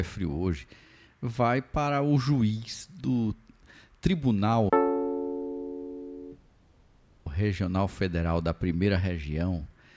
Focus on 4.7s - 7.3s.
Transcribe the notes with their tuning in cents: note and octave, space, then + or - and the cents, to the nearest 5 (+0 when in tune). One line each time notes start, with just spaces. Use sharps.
C#4 +5 F#4 -45 A4 +0